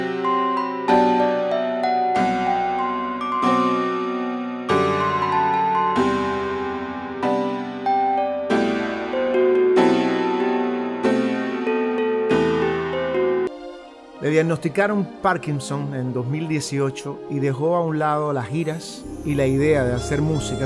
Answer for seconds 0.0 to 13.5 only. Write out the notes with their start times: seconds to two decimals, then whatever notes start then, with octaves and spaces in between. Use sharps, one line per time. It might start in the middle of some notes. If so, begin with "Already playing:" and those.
Already playing: C3 F#3 C4
0.25 C6
0.57 B5
0.88 B2 F#3 B3 D4 G4 A5
1.20 D5
1.52 E5
1.84 F#5
2.15 C2 B2 F#3 F#5
2.47 G5
2.79 C6
3.21 D6
3.32 C6
3.42 B2 F#3 C4 D6
4.69 F#2 D3 G3 D6
5.00 C6
5.22 B5
5.32 A5
5.54 A5
5.75 C6
5.96 E2 C3 G3
7.22 C3 G3 B3 D4 B5
7.86 G5
8.18 D5
8.50 C2 B2 A3 E4 G4
9.13 C5
9.34 F#4
9.55 F#4
9.76 B2 F#3 C4 E4 G4 A4
10.40 G4
11.03 B2 A3 C4
11.67 A4
11.98 A4
12.30 E2 C3 E3 A3 A4
12.62 G4
12.93 C5
13.15 F#4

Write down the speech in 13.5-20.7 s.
Le diagnosticaron Parkinson en 2018 y dejó a un lado las giras y la idea de hacer música.